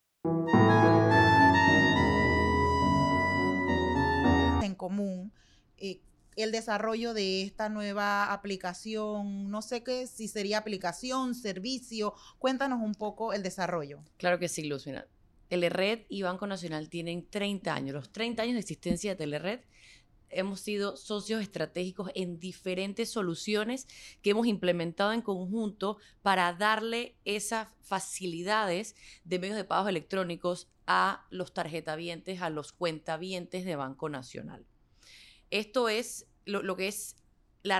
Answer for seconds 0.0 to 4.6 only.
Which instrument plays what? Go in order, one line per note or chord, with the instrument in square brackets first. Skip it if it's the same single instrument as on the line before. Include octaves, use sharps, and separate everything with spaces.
[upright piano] E3
[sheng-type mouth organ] A#5
[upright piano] A2
[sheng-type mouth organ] G#5
[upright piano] E3
[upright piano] F#2 [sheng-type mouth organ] A5
[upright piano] F#2
[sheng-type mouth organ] A#5
[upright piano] G#1
[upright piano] E1 [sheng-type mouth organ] B5
[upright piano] E1
C#3
G1
F#2
F#3
[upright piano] E2 [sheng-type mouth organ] A#5
[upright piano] C#3 [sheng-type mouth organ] A5
[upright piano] E2 [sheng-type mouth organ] A#5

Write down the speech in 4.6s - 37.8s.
en común. Eh, el desarrollo de esta nueva aplicación, no sé qué, si sería aplicación, servicio, cuéntanos un poco el desarrollo. Claro que sí, Luz, mira, Telered y Banco Nacional tienen 30 años, los 30 años de existencia de Telered hemos sido socios estratégicos en diferentes soluciones que hemos implementado en conjunto para darle esas facilidades de medios de pagos electrónicos a los tarjetavientes, a los cuentavientes de Banco Nacional. Esto es lo, que es la